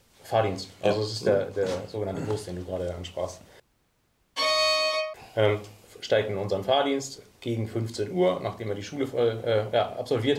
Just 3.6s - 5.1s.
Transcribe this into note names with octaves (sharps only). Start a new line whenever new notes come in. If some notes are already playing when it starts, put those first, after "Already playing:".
D#5 C#6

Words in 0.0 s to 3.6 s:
Fahrdienst. Also es ist der, der sogenannte Bus, den du gerade ansprachst.